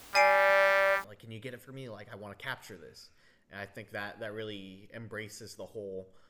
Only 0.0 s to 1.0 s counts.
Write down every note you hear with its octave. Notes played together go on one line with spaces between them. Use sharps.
G3 D5 G#5 C7 D7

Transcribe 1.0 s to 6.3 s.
Like, can you get it for me? Like, I want to capture this. And I think that that really embraces the whole